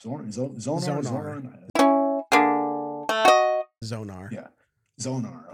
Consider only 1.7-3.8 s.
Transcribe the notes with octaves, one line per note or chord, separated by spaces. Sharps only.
C#4 E4
D3 A#3 G#4
A3
F#4 D#5